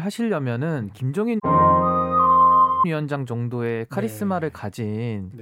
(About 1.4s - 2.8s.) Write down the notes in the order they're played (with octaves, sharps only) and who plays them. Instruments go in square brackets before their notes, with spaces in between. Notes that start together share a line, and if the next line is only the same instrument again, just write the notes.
[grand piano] F2 D#3 C4 D#4 A#4 [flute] C6
[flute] D#6
C6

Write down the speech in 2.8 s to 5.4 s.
위원장 정도의 카리스마를 네. 가진 네.